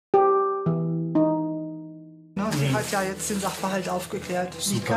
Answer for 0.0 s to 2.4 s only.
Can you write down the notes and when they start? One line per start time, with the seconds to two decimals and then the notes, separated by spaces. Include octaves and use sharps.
0.14 G4
0.66 E3
1.15 D#4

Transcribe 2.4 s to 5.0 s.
Ne? Sie Mhm. hat ja jetzt den Sachverhalt aufgeklärt. Es liegt Super.